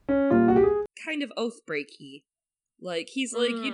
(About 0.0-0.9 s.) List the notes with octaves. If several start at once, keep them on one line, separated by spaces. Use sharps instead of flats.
C#4
A#2 G3 A#3 F4
F#4
G4
G#4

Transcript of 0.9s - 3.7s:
kind of oath breaky. Like he's like, you Mm.